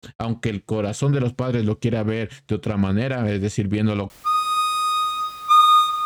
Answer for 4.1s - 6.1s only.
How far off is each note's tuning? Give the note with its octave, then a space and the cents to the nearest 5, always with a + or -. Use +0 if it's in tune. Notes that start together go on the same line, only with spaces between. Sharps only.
D#6 +0
D#6 -20